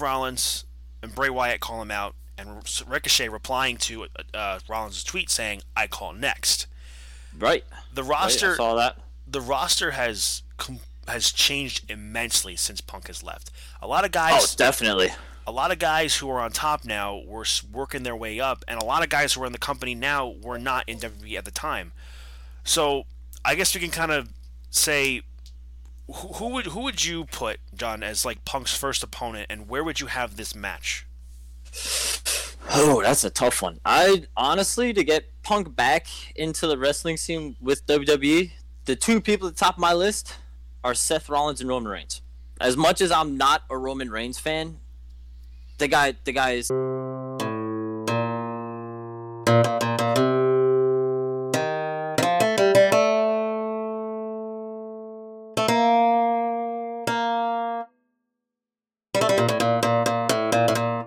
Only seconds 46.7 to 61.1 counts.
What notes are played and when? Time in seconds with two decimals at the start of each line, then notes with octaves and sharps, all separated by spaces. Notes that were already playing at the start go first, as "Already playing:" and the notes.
Already playing: C3
47.40 A2
48.08 A#2
49.47 A#2
49.64 A#2
49.81 A#2
49.99 A#2
50.16 C3
51.54 D#3
52.18 D#3
52.23 F3
52.40 A3
52.58 G3
52.75 G3
52.92 A3
55.57 A3
55.68 A#3
57.07 A#3
59.14 G3
59.21 A3
59.29 G3
59.38 A#2
59.49 A2
59.60 A#2
59.83 A#2
60.06 A#2
60.29 A2
60.52 A#2
60.68 A2
60.75 A#2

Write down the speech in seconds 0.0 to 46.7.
Rollins and Bray Wyatt call him out, and Ricochet replying to uh, Rollins' tweet saying, "I call next." Right. The Right, roster, I saw that. the roster has com- has changed immensely since Punk has left. A lot of guys. Oh, definitely. a lot of guys who are on top now were working their way up, and a lot of guys who are in the company now were not in WWE at the time. So I guess we can kind of say who, would who would you put Jon as like Punk's first opponent, and where would you have this match? Oh, that's a tough one. I honestly to get Punk back into the wrestling scene with WWE, the two people at the top of my list are Seth Rollins and Roman Reigns. As much as I'm not a Roman Reigns fan, the guy the guy is